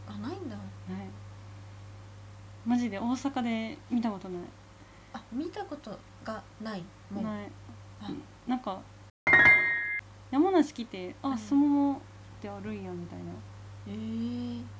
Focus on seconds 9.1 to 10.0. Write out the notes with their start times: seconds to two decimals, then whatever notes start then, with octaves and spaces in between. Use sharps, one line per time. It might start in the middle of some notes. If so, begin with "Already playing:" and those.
9.27 C7
9.33 A#6
9.39 G#6
9.45 C7